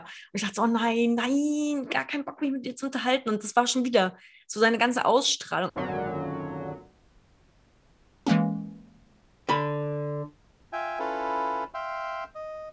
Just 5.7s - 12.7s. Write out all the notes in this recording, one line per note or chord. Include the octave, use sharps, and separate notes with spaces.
G#1 F#2 A#2 D3 F#3
E3 G#3 A#3 C#4
D3 B5
F4 E5 G5 G#5
C#4 E4 F4 A4 B4
E5 F5 G5 C6
D#5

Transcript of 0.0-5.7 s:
Und ich dachte so, oh nein, nein, gar keinen Bock, mich mit dir zu unterhalten. Und das war schon wieder so seine ganze Ausstrahlung.